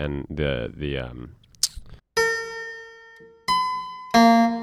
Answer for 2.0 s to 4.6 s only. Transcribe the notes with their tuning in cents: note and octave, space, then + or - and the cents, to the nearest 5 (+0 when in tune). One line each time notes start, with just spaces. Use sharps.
A#4 -40
B5 +40
A#3 -20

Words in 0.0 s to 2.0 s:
and the the um,